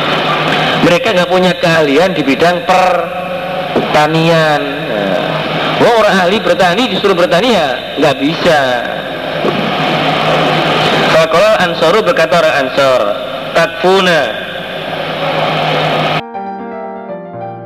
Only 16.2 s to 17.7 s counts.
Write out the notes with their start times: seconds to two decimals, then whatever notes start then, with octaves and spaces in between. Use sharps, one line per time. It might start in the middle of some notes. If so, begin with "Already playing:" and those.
Already playing: A#3 G5
16.34 G3 G5
16.46 G5
16.58 A#3 F5
16.71 E5
16.83 G3
16.96 F5
17.09 F3 D5
17.25 F5
17.33 A#2
17.41 G5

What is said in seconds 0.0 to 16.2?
Mereka nggak punya keahlian di bidang pertanian. Nah, wah orang ahli bertani disuruh bertani ya nggak bisa. Kalau Ansoru berkata orang Ansor takfuna.